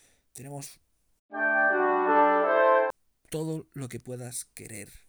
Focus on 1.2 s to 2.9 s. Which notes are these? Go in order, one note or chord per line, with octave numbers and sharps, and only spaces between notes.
A3 D4 G4 D5 G5
G3 D4 F#4
G3 D4 A4
E4 A4 C5 G5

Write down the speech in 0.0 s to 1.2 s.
tenemos